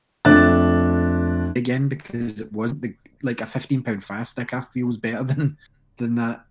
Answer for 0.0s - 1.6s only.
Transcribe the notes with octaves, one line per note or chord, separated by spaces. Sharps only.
F2 A3 D4 E5 F#6 A6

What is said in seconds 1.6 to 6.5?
again because it wasn't the like a fifteen pound fast stick. I feels better than than that.